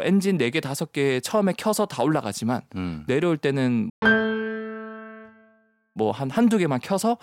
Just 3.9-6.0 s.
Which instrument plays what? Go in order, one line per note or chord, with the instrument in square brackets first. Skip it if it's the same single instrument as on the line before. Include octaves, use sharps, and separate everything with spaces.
[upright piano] A3 G6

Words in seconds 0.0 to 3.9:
엔진 4개, 5개 처음에 켜서 다 올라가지만 음. 내려올 때는